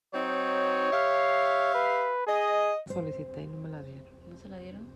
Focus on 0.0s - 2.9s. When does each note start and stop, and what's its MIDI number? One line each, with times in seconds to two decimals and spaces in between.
0.14 0.87 54
0.14 0.87 60
0.14 0.87 63
0.14 1.74 73
0.91 2.15 67
0.91 2.15 76
0.91 2.15 77
1.74 2.25 71
2.27 2.73 68
2.27 2.78 75